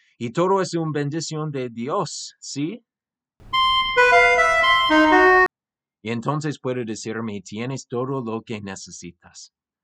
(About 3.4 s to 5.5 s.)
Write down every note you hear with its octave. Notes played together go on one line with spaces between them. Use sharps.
C6
B4
F5
E5
C6
D#4
F#4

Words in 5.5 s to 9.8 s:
Y entonces puede decirme, tienes todo lo que necesitas.